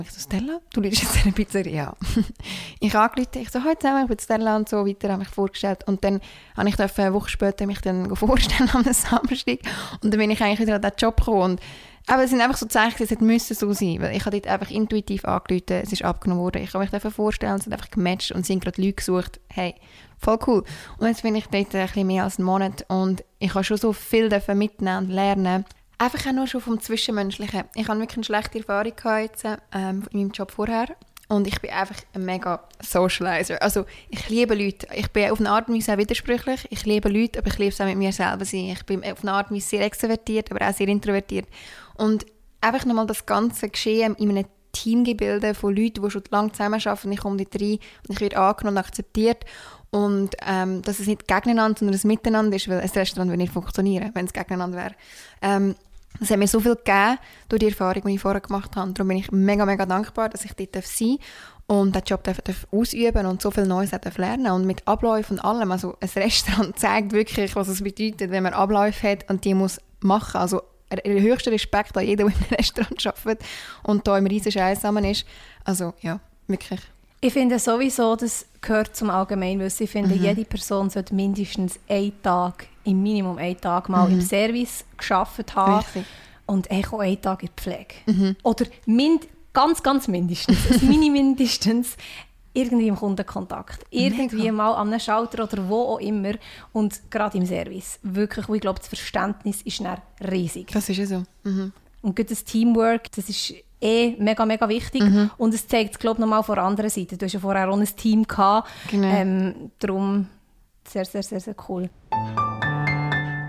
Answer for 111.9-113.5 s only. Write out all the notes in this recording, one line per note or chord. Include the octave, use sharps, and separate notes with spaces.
A2 A5
D6
D3 A6
C7
A6